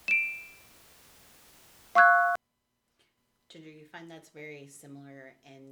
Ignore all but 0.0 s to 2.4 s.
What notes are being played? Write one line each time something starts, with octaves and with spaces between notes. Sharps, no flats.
D7 E7
F5 C#6 E6 F#6 G#6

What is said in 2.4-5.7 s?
Ginger, you find that's very similar in